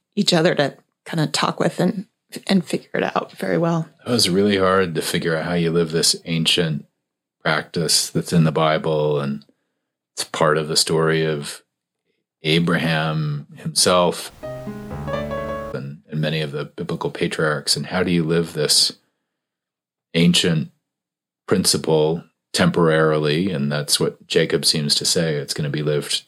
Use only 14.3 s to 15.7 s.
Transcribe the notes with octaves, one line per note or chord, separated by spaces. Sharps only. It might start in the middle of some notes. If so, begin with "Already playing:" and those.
C3 D#5
G#3
D2
C#5
A3 D5
C#5
A3
C#5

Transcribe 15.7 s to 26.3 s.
and, and many of the biblical patriarchs. And how do you live this ancient principle temporarily, and that's what Jacob seems to say. It's going to be lived